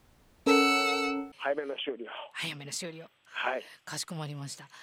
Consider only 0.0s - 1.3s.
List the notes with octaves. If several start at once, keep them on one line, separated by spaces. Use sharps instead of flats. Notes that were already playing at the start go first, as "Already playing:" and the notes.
C#4 A4 A#4 F#5 E6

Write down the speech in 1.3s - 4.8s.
早めの修理を。早めの終了はい、かしこまりました。